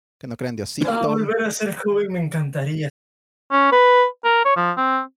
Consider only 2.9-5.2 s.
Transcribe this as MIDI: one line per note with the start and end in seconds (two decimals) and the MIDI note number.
3.52 3.69 61
3.72 4.04 71
4.24 4.41 70
4.45 4.55 73
4.57 4.71 53
4.77 5.00 60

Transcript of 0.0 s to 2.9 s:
que no crean Diosito? Ah, volver a ser joven me encantaría.